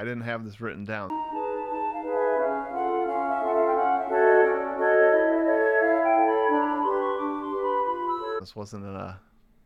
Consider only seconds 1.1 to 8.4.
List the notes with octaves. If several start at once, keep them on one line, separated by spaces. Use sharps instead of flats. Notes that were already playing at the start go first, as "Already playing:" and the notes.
Already playing: D#4 A#5
G#4 B4 A5
D#4 A5
F5
G#4 B4
E5
C#4 F5
F4 A4 F#5
C#4 F5
E5
F4 A4 F#5
F5
G5
C#4 F#5
E5
F#4 A4 C#5
D#5
C#4 D5
F#4 A4 C#5 D#5
E4 D#5
D#5
A4 C#5
E5
E4 F5
G5
A4 C#5
B5
D4 B5
A#5
B5
G4 B4 C6
C#6
D4 D6
C6
G4 B4
B5
F4 B5
E6
A4 C#5